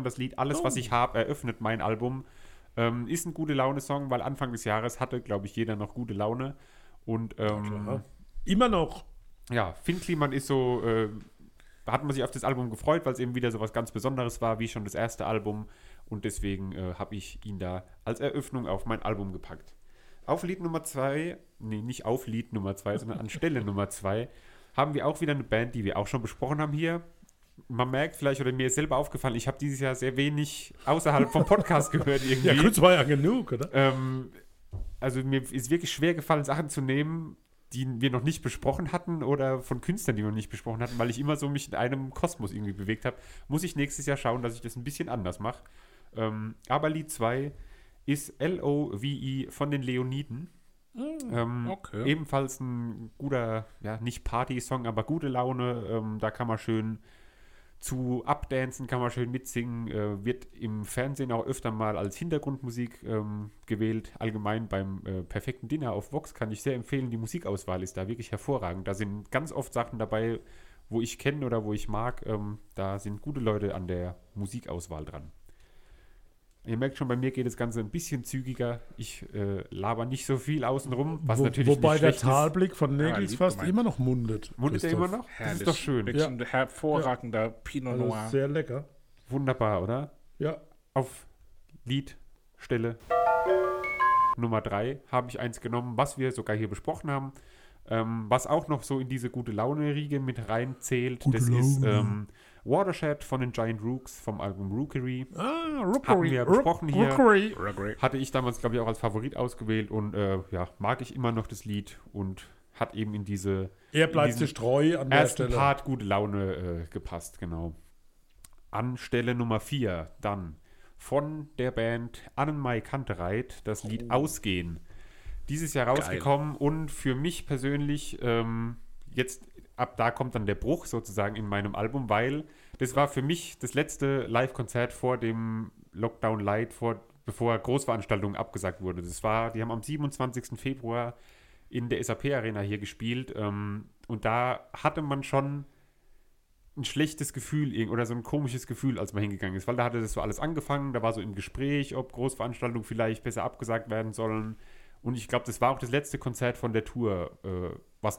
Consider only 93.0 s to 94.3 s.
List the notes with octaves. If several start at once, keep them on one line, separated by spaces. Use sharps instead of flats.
B4 E5 F5 D6
E5 A5 F6
F#4 C#5 D5
D6
C#7
C6 G#6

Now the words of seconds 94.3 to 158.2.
Nummer 3 habe ich eins genommen, was wir sogar hier besprochen haben. Ähm, was auch noch so in diese gute Laune-Riege mit reinzählt, Gute das ist Laune. ähm, Watershed von den Giant Rooks vom Album Rookery. Ah, Hatten wir besprochen hier. Rookery. Hatte ich damals, glaube ich, auch als Favorit ausgewählt und äh, ja, mag ich immer noch das Lied und hat eben in diese Er bleibt sich treu an der ersten Stelle. Part gute Laune äh, gepasst, genau. An Stelle Nummer 4 dann von der Band Annenmai Kantereit das Oh. Lied Ausgehen. Dieses Jahr rausgekommen und für mich persönlich ähm, jetzt ab da kommt dann der Bruch sozusagen in meinem Album, weil das war für mich das letzte Live-Konzert vor dem Lockdown Light, vor, bevor Großveranstaltungen abgesagt wurde. Das war, die haben am 27. Februar in der SAP Arena hier gespielt ähm, und da hatte man schon ein schlechtes Gefühl oder so ein komisches Gefühl, als man hingegangen ist, weil da hatte das so alles angefangen, da war so im Gespräch, ob Großveranstaltungen vielleicht besser abgesagt werden sollen. Und ich glaube, das war auch das letzte Konzert von der Tour, äh, was